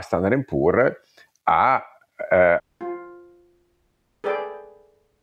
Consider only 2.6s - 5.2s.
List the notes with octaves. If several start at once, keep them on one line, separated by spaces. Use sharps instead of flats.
F4
G#4 A4 B4 D5 G5